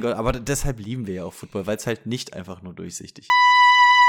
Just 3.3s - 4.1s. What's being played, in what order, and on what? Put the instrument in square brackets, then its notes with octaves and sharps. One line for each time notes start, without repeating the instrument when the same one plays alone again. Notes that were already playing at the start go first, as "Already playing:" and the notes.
Already playing: [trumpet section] B5